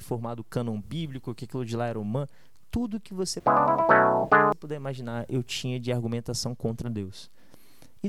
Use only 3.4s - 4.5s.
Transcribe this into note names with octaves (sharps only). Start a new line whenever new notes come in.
C#3 G#3 B3 E4
D4
E4
E4
B2 F#3 A3 C#4
D3 G#3 D4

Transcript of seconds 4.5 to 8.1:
puder imaginar eu tinha de argumentação contra Deus. E